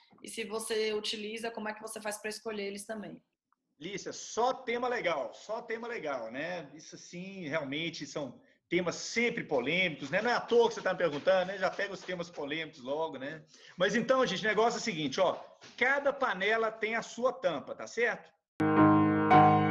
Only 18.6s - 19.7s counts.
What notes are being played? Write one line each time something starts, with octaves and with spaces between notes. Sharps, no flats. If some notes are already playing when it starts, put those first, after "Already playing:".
Already playing: G#2 D#3
G#2 D#3
G#2 D#3 F#5